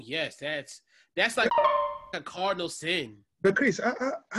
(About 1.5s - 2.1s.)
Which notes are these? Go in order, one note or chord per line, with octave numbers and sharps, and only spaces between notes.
A#5
D5
C6